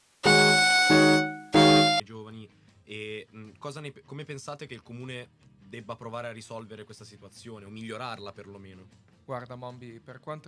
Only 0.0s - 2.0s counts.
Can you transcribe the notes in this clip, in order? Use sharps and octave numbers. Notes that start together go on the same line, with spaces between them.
D#3 G#3 D#4 F#4 C#5 F#5
D#3 G#3 D#4 F#4 C#5
D#3 G#3 D#4 F#4 C#5 F5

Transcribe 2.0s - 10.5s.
i giovani e mh, cosa ne- come pensate che il comune debba provare a risolvere questa situazione o migliorarla perlomeno? Guarda Mombi, per quanto